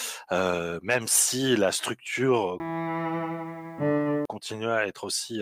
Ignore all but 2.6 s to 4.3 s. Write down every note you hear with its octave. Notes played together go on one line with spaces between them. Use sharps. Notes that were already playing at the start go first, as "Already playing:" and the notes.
Already playing: E3
D3